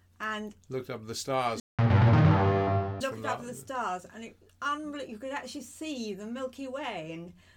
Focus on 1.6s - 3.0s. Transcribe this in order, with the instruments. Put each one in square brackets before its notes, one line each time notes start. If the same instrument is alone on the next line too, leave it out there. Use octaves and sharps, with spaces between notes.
[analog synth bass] A#2
G2
A#2
D#3
G2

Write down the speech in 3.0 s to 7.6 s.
looked up at the stars and it you could actually see the Milky Way and